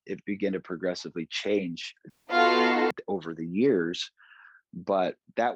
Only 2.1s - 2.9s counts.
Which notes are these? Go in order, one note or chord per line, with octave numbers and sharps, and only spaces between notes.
B3 D#4 F4 F#4 A4 F5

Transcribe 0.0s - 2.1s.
it began to progressively change